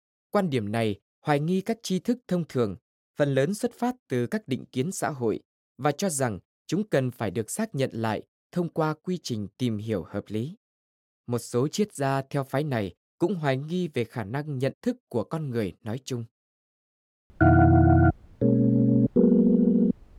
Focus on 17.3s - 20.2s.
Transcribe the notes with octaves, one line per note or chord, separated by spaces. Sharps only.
F2 B2 D#3 E4 F5 F#5
B2 G#3 A#3 C#4
F#3 G#3 A#3 B3